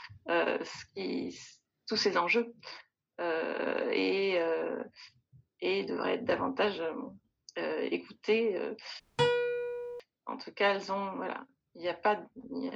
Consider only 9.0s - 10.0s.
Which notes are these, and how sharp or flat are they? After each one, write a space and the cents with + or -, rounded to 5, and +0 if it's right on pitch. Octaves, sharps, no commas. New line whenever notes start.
B4 -35